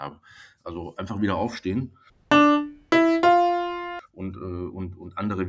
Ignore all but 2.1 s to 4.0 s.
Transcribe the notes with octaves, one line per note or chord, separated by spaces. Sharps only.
D4
E4
F4